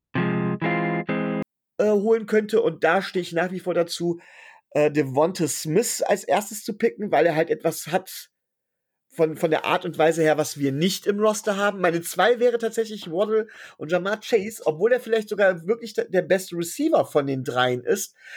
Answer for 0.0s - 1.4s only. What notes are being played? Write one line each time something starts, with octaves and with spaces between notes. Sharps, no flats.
C3 F3 G#3
E3 G#3 C4 F4
E3 G#3 C4